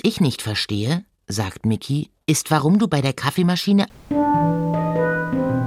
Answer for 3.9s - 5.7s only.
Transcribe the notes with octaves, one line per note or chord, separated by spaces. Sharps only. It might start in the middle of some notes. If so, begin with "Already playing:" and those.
D4
E3
D#5
B4
C4
B2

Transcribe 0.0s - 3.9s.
ich nicht verstehe, sagt Mickey, ist, warum du bei der Kaffeemaschine